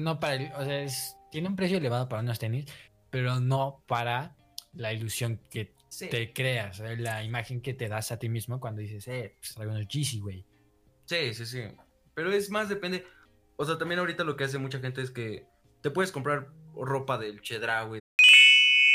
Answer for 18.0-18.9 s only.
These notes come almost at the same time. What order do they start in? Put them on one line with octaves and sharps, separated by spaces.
D#7 F#7 E7 C#7